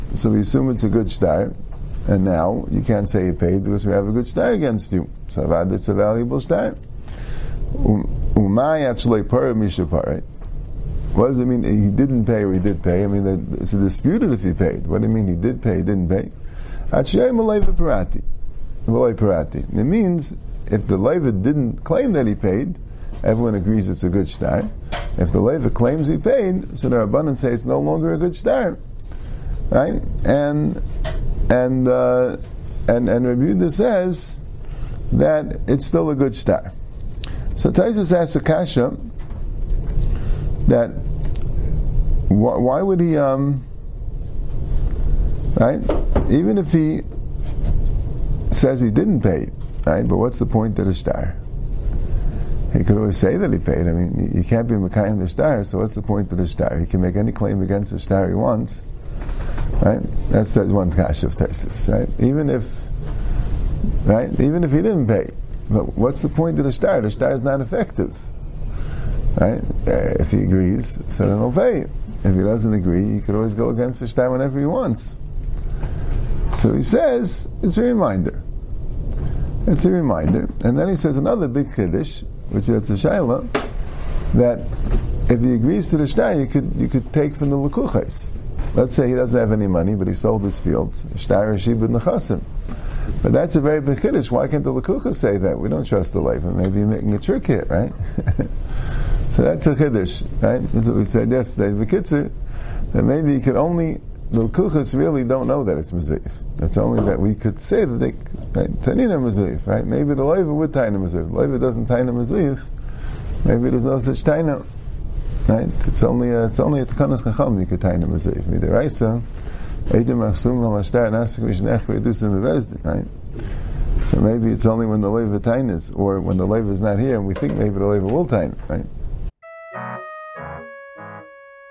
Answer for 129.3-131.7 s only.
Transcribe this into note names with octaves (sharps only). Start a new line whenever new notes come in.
E5
B2 F#3 A3 D#5
D#2 C#3 E3 C#5
G#2 E3 G#3